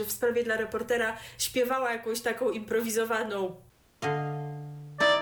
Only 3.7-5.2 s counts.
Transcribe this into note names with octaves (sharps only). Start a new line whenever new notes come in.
D3 D#5 F5
D#4 E4 D5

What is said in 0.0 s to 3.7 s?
że w sprawie dla reportera śpiewała jakąś taką improwizowaną